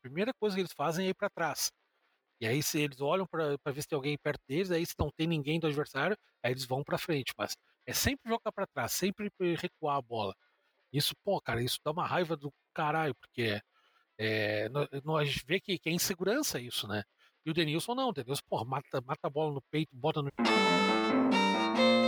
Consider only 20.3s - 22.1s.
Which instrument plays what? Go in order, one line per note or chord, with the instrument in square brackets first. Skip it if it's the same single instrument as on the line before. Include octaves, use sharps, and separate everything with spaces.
[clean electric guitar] A#2
[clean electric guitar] A2 [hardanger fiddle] A4
[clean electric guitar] G2
F2
G2
A2
A2 C3
[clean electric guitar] G2 [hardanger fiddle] A#4
[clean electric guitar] A2
[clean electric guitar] A#2 [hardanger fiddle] C5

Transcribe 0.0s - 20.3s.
primeira coisa que eles fazem é ir para trás. E aí, se eles olham para ver se tem alguém perto deles, aí se não tem ninguém do adversário, aí eles vão para frente. Mas é sempre jogar para trás, sempre recuar a bola. Isso, pô, cara, isso dá uma raiva do caralho, porque é, nós vê que, que é insegurança isso, né? E o Denilson não, o Denilson, pô, mata, mata a bola no peito, bota no